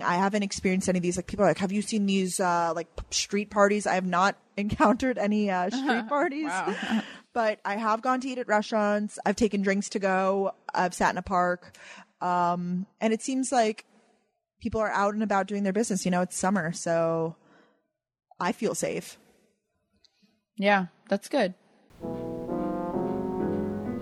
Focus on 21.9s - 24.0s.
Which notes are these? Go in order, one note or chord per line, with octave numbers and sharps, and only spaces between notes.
B2 E3 F#3 A3
D#3 F3 G3 B3 D#4
E2 C3 F3 F#3 G#3
G2 E3 G#3
A#2 B3